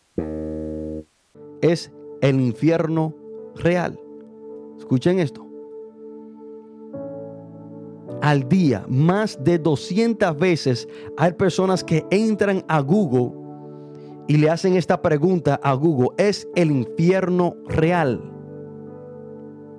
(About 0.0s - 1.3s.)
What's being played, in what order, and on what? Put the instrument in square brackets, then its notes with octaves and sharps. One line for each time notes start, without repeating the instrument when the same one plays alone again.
[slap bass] D#2